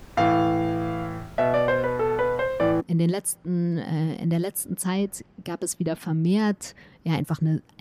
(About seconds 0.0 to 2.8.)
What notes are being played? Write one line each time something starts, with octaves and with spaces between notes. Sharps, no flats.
A2 E3 F5
B2 E5
D5
C5
B4
A4
B4
C5
A2 E3 D5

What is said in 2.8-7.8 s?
In, den letzten, äh, in der letzten Zeit gab es wieder vermehrt ja einfach eine,